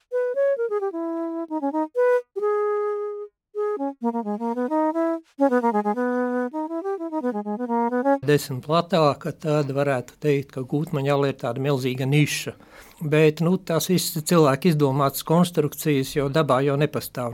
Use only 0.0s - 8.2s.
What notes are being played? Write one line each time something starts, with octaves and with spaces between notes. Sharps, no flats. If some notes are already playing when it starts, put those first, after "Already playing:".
B4
C#5
A#4
G#4
G4
E4
D#4
C#4
D#4
B4
G4
G#4
G#4
C#4
A#3
A#3
G#3
A#3
B3
D#4
E4
C#4
B3
A#3
G#3
G#3
B3
D#4
E4
G4
E4
D#4
B3
G#3
G#3
B3
A#3
B3
C#4